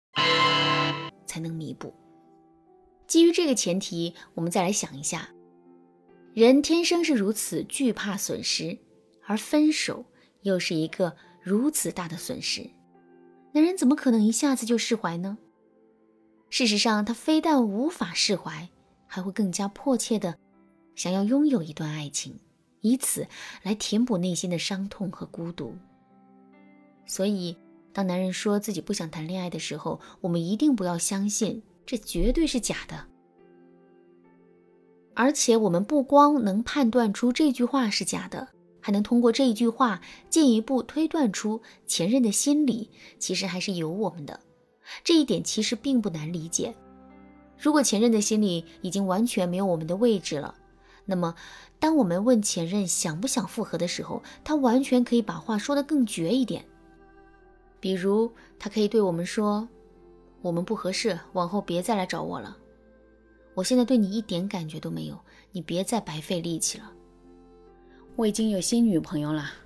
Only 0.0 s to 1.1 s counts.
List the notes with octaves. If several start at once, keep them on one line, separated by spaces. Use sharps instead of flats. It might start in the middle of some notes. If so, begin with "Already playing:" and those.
D3 E4 B4 C6